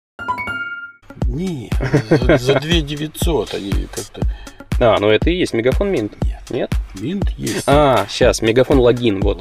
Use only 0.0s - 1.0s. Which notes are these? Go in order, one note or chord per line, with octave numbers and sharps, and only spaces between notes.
F6
B5
C#7
F6